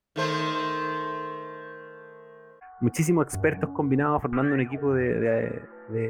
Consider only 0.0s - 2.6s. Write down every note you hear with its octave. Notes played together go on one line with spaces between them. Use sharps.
D#3 A3 C5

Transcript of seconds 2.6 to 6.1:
muchísimos expertos combinados formando un equipo de